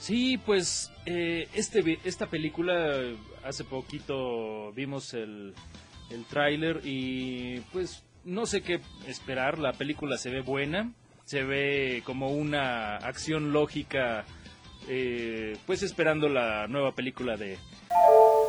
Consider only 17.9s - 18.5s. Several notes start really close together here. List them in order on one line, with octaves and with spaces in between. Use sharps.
F5 A5 E5 D5 A4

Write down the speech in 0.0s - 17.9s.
Sí, pues eh, este, vi- esta película hace poquito vimos el, el tráiler y pues no sé qué esperar. La película se ve buena, se ve como una acción lógica, eh, pues esperando la nueva película de,